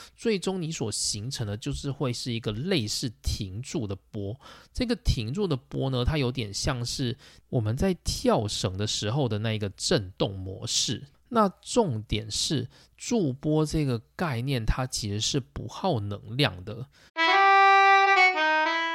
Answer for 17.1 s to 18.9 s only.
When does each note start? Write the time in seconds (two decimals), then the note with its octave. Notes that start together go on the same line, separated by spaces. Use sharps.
17.18 E4
17.28 F#4
17.33 G4
18.06 G4
18.16 F#4
18.36 D#4
18.66 E4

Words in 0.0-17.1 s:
最终你所形成的就是会是一个类似停住的波。这个停住的波呢，它有点像是我们在跳绳的时候的那一个振动模式。那重点是驻波这个概念，它其实是不耗能量的。